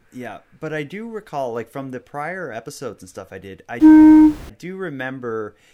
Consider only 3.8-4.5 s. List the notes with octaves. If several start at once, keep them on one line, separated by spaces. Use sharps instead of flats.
D#4